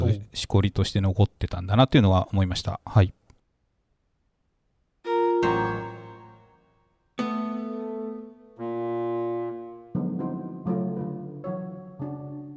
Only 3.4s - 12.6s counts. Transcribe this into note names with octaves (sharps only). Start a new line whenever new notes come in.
F4 A#4
A1 F#3 C5 C#5 G5 A#5 D6
A3 B3
A#2
D3 F3 F#3 G#3 B3 D#4
G3 C4 D#4 E4 F#4 C5
C#3 F#3 A3 F4
D3 F4 B4
E3 F#3 F#4 C#5
C#3 D4 F#4